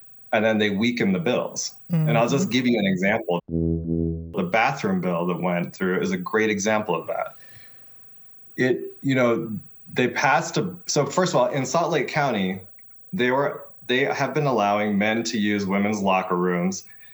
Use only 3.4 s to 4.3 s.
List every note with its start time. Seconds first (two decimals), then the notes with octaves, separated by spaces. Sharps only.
3.49 E2
3.85 E2